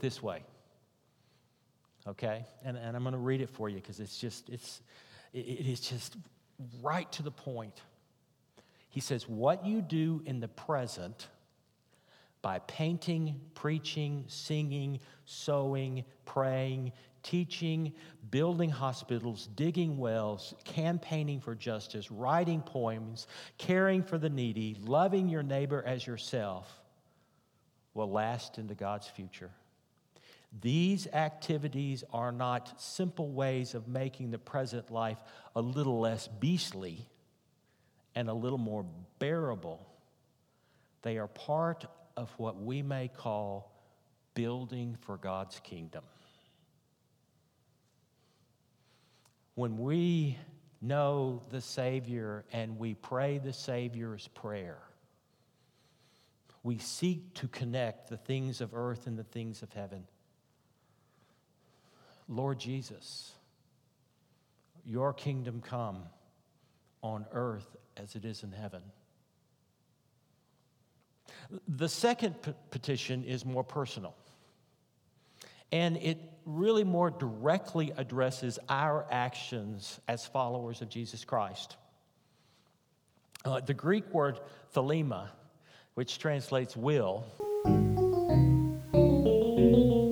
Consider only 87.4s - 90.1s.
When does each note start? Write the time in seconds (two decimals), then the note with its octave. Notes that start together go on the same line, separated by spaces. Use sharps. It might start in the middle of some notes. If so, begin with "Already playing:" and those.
Already playing: G#4
87.65 A#1 G#2 D#3 G3 F#4
87.97 F#4
88.13 F4
88.29 C#2 C3 E3 G3 D#4
88.93 C#2 C#3 F3 D4
89.09 C#4
89.26 A3
89.42 A#3
89.57 C2 B2 F#3 A#3
89.73 B3
89.90 A#3